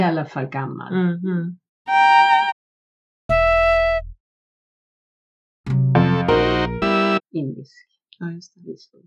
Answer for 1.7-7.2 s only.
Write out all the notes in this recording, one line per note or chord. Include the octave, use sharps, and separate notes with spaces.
G5 A#5
E1 E5
C3 F#3
F2 A4
A#1 D#4 F#4 A#4 C5
G3 B3 E4 E6